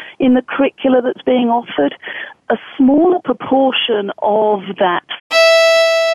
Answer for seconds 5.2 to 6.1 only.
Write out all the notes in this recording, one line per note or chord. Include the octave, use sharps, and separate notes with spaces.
E5